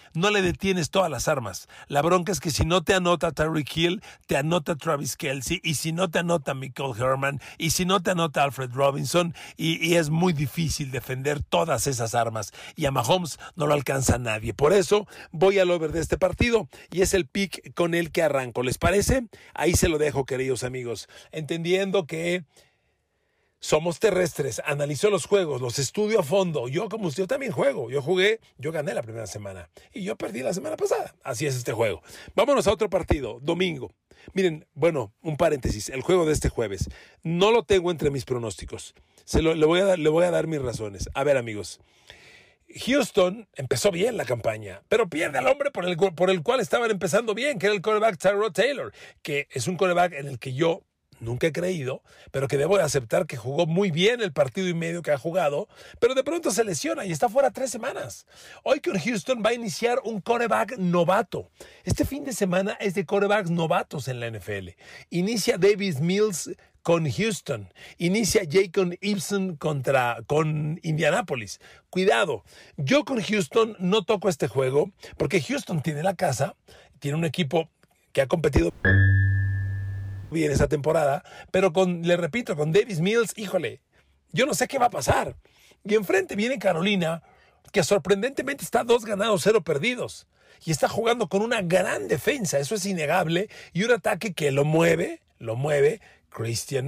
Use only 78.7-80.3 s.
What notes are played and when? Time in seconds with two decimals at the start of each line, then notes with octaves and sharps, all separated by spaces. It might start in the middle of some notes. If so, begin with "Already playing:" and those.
78.85 G2 G#6 A6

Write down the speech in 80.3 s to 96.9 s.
bien esa temporada, pero con, le repito, con Davis Mills, híjole, yo no sé qué va a pasar. Y enfrente viene Carolina, que sorprendentemente está dos ganados, cero perdidos. Y está jugando con una gran defensa, eso es innegable, y un ataque que lo mueve, lo mueve Christian